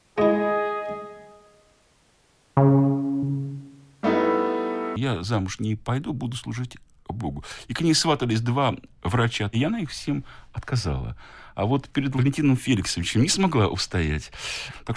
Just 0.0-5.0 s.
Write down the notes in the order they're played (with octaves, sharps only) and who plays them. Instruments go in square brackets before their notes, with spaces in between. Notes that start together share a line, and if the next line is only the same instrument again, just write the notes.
[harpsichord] G#3 E4 [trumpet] G#4 [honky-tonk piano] D#5
[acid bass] C#3
[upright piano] G3 A3 B3 D#4 E4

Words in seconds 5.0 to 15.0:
Я замуж не пойду, буду служить Богу. И к ней сватались два врача, и она их всем отказала. А вот перед Валентином Феликсовичем не смогла устоять. Так